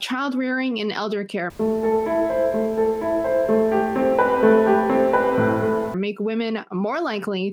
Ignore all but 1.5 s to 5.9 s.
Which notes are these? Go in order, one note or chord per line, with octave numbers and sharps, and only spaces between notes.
A3
A4
E4
C5
A3
A4
E4
C5
A3
G4
C4
B4
A3
G4
C4
B4
A2
A3